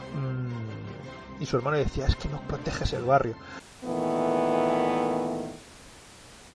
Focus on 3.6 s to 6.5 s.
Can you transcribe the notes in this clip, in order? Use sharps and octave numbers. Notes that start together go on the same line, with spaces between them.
A#2 D#3 E3 A3 B3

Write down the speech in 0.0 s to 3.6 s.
Mm, y su hermano decía, es que no proteges el barrio.